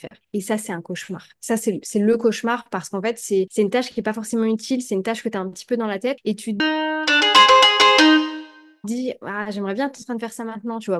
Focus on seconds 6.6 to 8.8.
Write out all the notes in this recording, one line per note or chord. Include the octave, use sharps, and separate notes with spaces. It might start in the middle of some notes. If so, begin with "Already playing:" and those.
Already playing: D#4
D4
G#4
G#4 C5
G#4 C5
G#4
G#4 C5
D#4